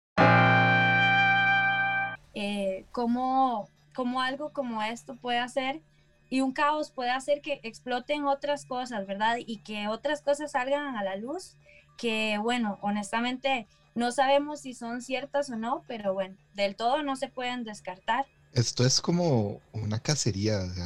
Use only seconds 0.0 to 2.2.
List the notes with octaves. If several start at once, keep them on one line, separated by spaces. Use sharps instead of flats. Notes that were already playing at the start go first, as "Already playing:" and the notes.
A#1 C4 G5